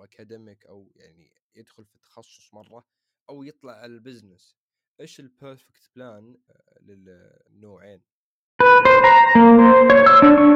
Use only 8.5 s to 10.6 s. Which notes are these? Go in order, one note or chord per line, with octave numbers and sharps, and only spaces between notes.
B4
C5
A#5
A#3
C5
C#5
E6
D4
C#6